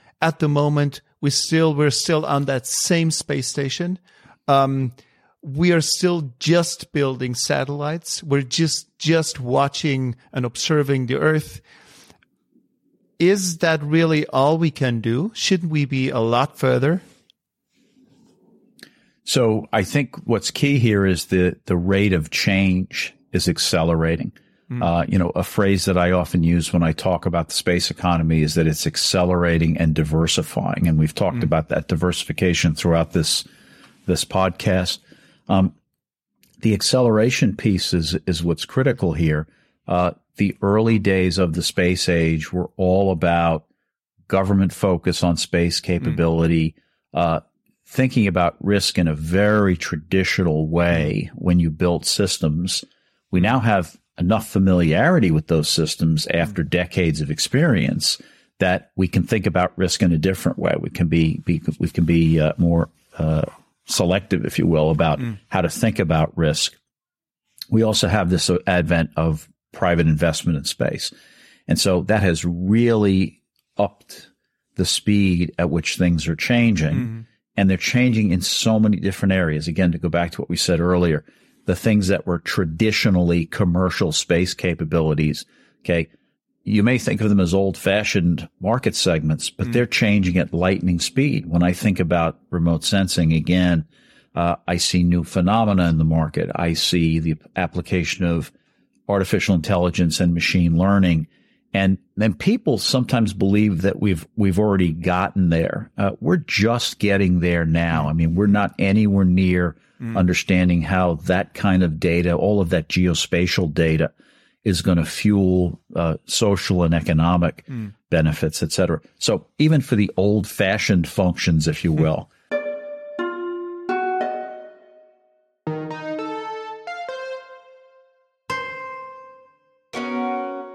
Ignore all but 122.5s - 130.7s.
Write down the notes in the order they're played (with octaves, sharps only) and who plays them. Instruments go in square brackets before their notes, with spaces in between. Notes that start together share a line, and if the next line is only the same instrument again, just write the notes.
[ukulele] D5
F4
F#4
D#5
[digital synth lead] D#3
D#4
A4
F5
C5
[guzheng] C5
[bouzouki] B3 C#4 F#4 A#4